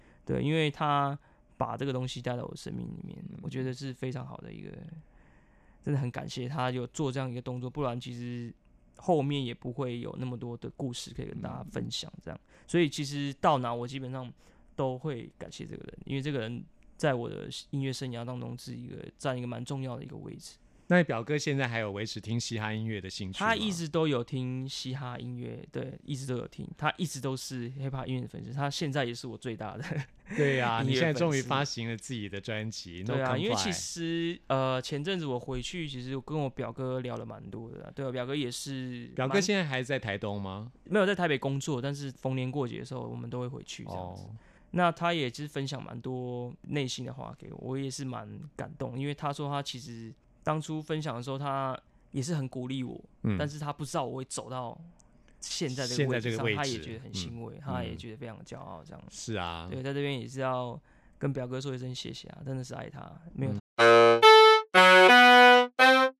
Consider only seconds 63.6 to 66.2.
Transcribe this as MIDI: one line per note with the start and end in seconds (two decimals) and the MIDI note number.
63.79 64.13 46
64.22 64.55 69
64.75 65.07 54
65.09 65.59 59
65.79 66.03 60